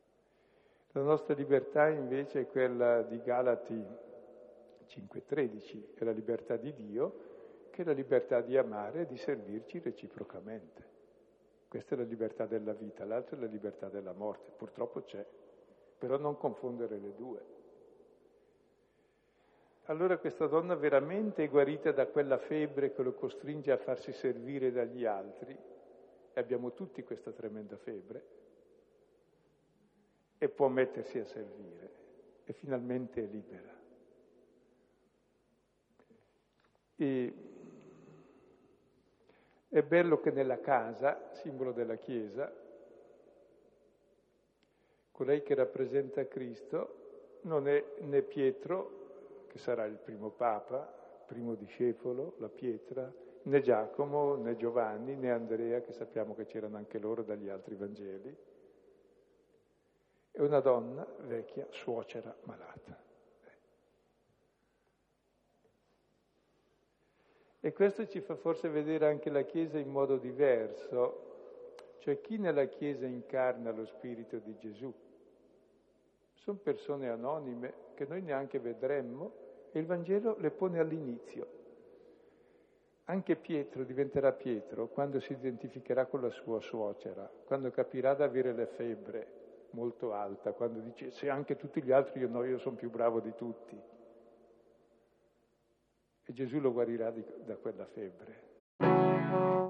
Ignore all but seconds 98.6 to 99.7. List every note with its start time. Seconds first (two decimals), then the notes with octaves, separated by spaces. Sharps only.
98.81 C#3 E3 F#3 A3 F#4
99.30 F#3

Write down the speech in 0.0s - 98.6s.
La nostra libertà invece è quella di Galati 5.13, è la libertà di Dio, che è la libertà di amare e di servirci reciprocamente. Questa è la libertà della vita, l'altra è la libertà della morte, purtroppo c'è, però non confondere le due. Allora questa donna veramente è guarita da quella febbre che lo costringe a farsi servire dagli altri, e abbiamo tutti questa tremenda febbre, e può mettersi a servire, e finalmente è libera. E è bello che nella casa, simbolo della Chiesa, colei che rappresenta Cristo non è né Pietro, che sarà il primo Papa, primo discepolo, la pietra, né Giacomo, né Giovanni, né Andrea, che sappiamo che c'erano anche loro dagli altri Vangeli. È una donna vecchia, suocera, malata. E questo ci fa forse vedere anche la Chiesa in modo diverso, cioè chi nella Chiesa incarna lo Spirito di Gesù. Sono persone anonime che noi neanche vedremmo e il Vangelo le pone all'inizio. Anche Pietro diventerà Pietro quando si identificherà con la sua suocera, quando capirà di avere la febbre molto alta, quando dice se anche tutti gli altri io no, io sono più bravo di tutti. E Gesù lo guarirà di, da quella febbre.